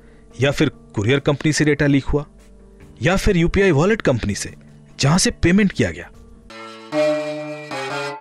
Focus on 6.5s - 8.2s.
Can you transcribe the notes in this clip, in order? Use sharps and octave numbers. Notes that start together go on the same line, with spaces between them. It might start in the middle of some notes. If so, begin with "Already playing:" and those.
Already playing: A2
D3
C3
C#3